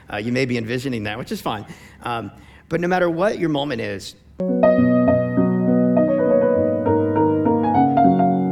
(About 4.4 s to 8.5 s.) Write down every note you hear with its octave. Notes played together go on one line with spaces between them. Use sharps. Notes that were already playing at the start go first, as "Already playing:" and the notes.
Already playing: F#3 C#5
B3
D#5
B2
B2 D#5
F#3
B3
D#3 D#5
C#5
B4
A#3 C#5
B4
G#2
G#2 A#4
D#3 A#4
A#3 A#4
G#5
C#3 F#5
F5
F#3
F5